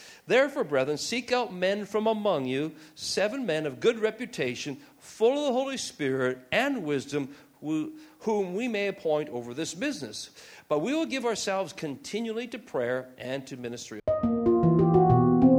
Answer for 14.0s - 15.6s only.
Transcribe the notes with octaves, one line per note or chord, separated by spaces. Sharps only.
D#5
A#3
F4
E3
G4
F#4
B2
C4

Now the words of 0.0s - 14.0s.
Therefore, brethren, seek out men from among you, seven men of good reputation, full of the Holy Spirit and wisdom, whom we may appoint over this business. But we will give ourselves continually to prayer and to ministry